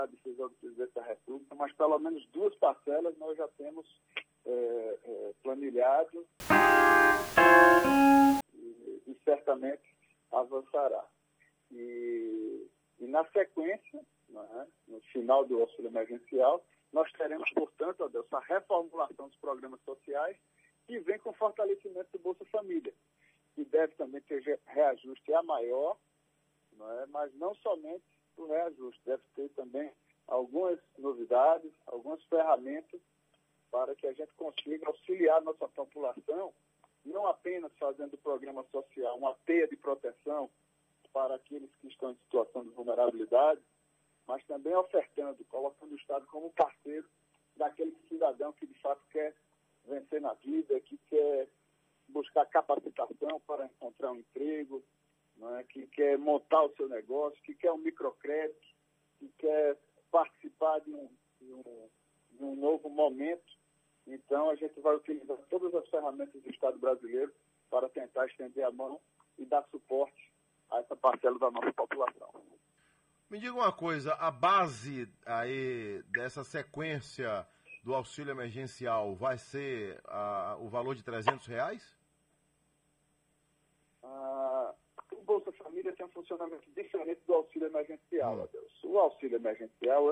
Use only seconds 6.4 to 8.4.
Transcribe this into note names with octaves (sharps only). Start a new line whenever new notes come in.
D#4 F4 G4 G#4
E4 F4 C5 C#5 G#5
C#4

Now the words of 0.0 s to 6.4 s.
a decisão do presidente da República, mas pelo menos duas parcelas nós já temos é, é, planilhado